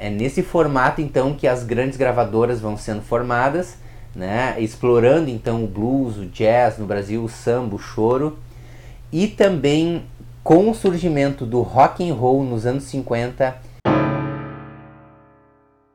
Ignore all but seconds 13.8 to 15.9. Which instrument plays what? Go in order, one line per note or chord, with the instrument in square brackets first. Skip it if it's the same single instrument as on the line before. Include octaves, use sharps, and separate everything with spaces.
[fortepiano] C#2 A2 D#3 F3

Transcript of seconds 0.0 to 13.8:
É nesse formato, então, que as grandes gravadoras vão sendo formadas, né? explorando, então, o blues, o jazz no Brasil, o samba, o choro. E também, com o surgimento do rock and roll nos anos 50,